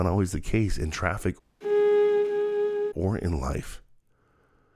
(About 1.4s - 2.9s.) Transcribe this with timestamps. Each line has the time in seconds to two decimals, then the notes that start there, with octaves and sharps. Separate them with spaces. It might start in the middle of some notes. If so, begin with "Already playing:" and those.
1.65 G#4
2.29 G#4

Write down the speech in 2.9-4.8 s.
or in life.